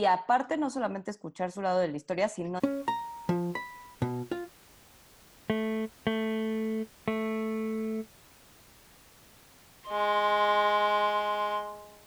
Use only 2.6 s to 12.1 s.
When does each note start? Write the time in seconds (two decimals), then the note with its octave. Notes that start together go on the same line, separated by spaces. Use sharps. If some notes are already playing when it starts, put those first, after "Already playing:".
2.63 C#4
2.88 A#5
3.29 F3
3.55 B5
4.02 B2
4.31 F4
5.50 A3
6.07 A3
7.08 A3
9.90 G#3 C6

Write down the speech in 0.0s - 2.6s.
aparte no solamente escuchar su lado de la historia, sino